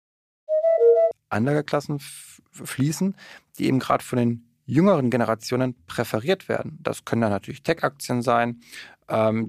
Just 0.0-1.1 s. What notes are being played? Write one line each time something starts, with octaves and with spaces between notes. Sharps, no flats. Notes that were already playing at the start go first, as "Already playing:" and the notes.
D#5
E5
A#4
E5